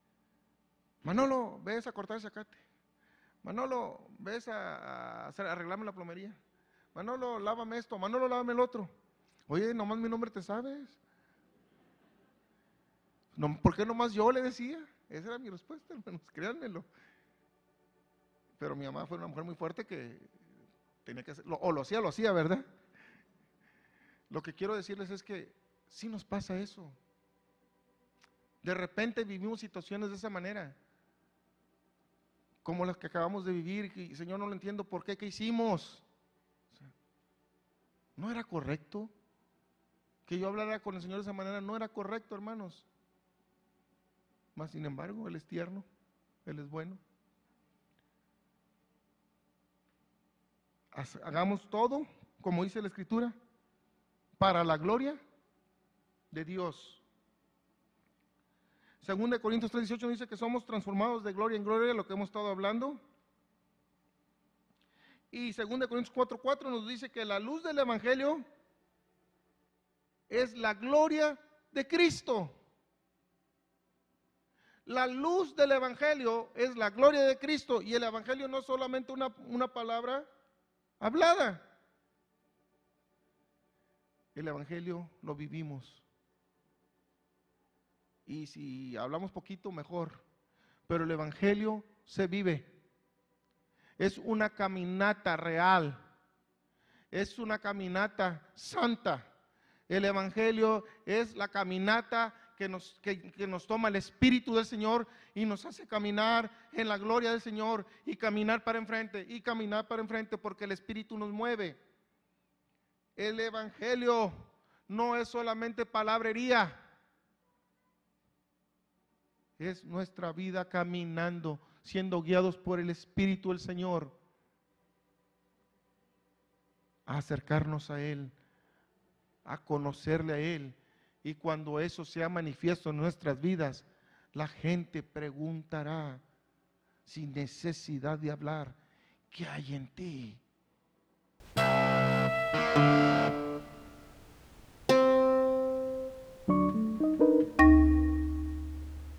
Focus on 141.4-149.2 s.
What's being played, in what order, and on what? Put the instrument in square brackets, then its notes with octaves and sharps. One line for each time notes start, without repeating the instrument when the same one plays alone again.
[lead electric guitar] C2 [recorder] E5
[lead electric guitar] D#3 A#3
[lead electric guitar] D2 F5 [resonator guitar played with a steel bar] D3
[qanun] C4
[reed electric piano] D2 F#3 D4 D5 C#6
A3
D#4 D#5
D4 D#4 A#4 B4 D#5
[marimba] D2 D#4 G5 C#6 A#6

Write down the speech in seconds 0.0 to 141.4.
Manolo, ves a cortar el zacate. Manolo, ves a, arreglarme la plomería. Manolo, lávame esto. Manolo, lávame el otro. Oye, nomás mi nombre te sabes. No, ¿Por qué nomás yo le decía? Esa era mi respuesta, hermanos, créanmelo. Pero mi mamá fue una mujer muy fuerte que tenía que hacerlo, o lo hacía, lo hacía, ¿verdad? Lo que quiero decirles es que sí nos pasa eso. De repente vivimos situaciones de esa manera como las que acabamos de vivir, y Señor no lo entiendo, ¿por qué? ¿Qué hicimos? no era correcto. Que yo hablara con el Señor de esa manera no era correcto, hermanos. Mas, sin embargo, Él es tierno, Él es bueno. Hagamos todo, como dice la Escritura, para la gloria de Dios. Según de Corintios 3:18 dice que somos transformados de gloria en gloria, lo que hemos estado hablando. Y según de Corintios 4:4 nos dice que la luz del evangelio es la gloria de Cristo. La luz del evangelio es la gloria de Cristo y el evangelio no es solamente una, una palabra hablada. El evangelio lo vivimos y si hablamos poquito, mejor. Pero el Evangelio se vive. Es una caminata real. Es una caminata santa. El Evangelio es la caminata que nos, que, nos, toma el Espíritu del Señor y nos hace caminar en la gloria del Señor y caminar para enfrente y caminar para enfrente porque el Espíritu nos mueve. El Evangelio no es solamente palabrería es nuestra vida caminando, siendo guiados por el Espíritu del Señor, a acercarnos a Él, a conocerle a Él. Y cuando eso sea manifiesto en nuestras vidas, la gente preguntará, sin necesidad de hablar, ¿qué hay en ti?